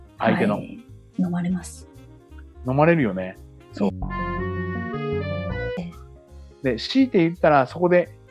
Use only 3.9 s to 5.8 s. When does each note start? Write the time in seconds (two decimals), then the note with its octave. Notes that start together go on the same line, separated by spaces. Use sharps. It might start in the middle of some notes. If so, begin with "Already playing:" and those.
Already playing: F#2
4.01 F#1
4.10 F4
4.19 F3
4.38 F#2 F#4
4.56 F3
4.75 A#3
4.93 D3 G#4
5.12 F#2
5.21 D5
5.31 F3
5.49 A#1 B4